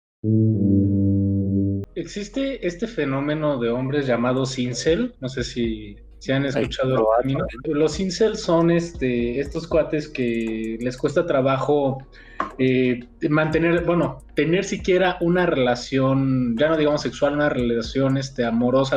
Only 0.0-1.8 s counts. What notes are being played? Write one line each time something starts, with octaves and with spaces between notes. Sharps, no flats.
A2
G2
G2
G2